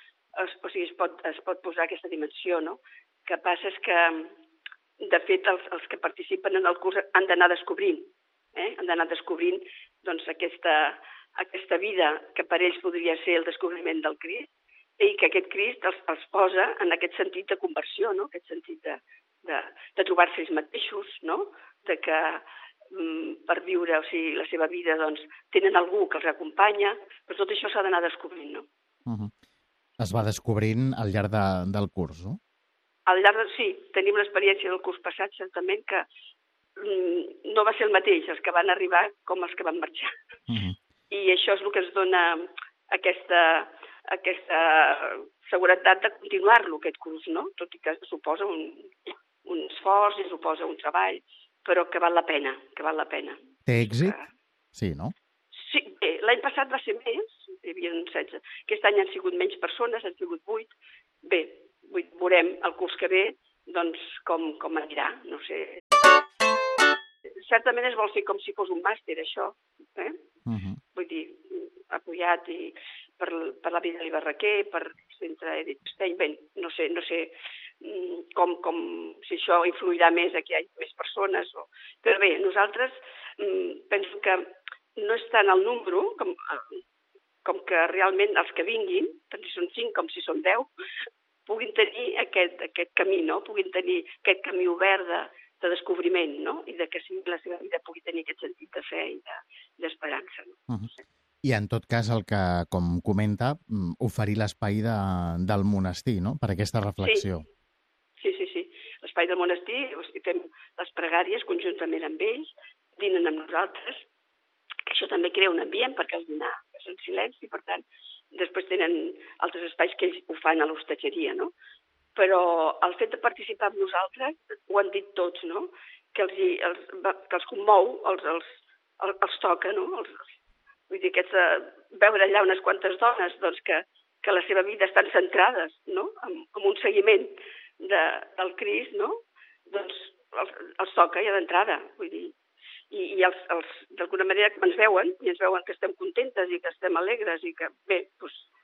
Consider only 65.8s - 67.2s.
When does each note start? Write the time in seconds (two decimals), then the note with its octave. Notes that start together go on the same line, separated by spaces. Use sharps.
65.92 D5
66.04 D4 F#4 A4 C#5
66.40 A3 C5
66.78 D4 F#4 A4